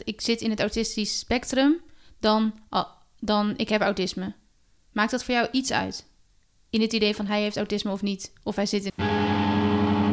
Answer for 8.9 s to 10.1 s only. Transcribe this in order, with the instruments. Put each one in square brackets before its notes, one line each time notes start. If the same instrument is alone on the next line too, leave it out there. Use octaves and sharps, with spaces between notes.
[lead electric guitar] G2 G#3